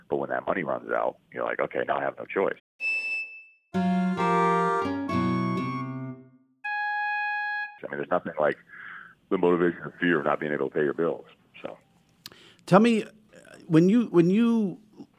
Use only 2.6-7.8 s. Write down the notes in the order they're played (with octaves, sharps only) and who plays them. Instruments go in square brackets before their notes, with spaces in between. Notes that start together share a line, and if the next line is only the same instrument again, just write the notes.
[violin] E7
[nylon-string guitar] F#3 [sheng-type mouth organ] F4 F5
[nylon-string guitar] F3 C5 [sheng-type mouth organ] F4 G4 A#4
[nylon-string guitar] C#4 A#4
[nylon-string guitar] B2 F#3 E4 [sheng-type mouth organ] C#6
[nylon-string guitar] C3
[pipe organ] G#5